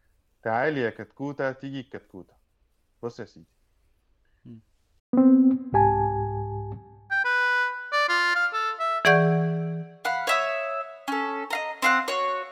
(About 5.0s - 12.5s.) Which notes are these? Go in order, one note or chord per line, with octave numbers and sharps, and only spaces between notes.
B3 C4
C2 G#2 G4 G#5 A5
G5
B4
D5
F4
F5
A4
E5
E3 G#4 D5 F#5 C#6 G6
F5 F#5 B5
C#5 E5 D#6
C#4 A4
D#5 F5 A#5
C4 F5 F#5
F#4 C#5